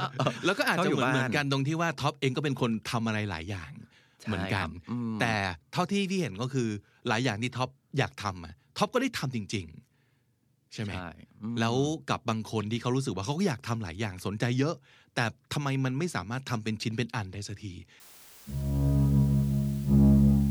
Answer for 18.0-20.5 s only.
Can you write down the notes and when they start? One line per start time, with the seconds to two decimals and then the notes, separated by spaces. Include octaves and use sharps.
18.49 C#2
19.87 C#2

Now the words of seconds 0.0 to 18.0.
แล้วก็อาจชอบจะอยู่เหมือนบ้านเหมือนกันตรงที่ว่าท็อปเองก็เป็นคนทำอะไรหลายอย่างใช่เหมือนกันครับอืมแต่เท่าที่พี่เห็นก็คือหลายอย่างที่ท็อปอยากทำอะท็อปก็ได้ทำจริงๆ ใช่ไหมใช่อืมแล้วกับบางคนที่เขารู้สึกว่าเขาก็อยากทำหลายอย่างสนใจเยอะแต่ทำไมมันไม่สามารถทำเป็นชิ้นเป็นอันได้สักที